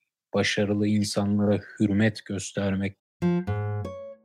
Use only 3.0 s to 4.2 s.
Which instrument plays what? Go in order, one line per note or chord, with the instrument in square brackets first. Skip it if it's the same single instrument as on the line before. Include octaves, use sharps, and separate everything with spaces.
[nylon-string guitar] F3
G#2
C#5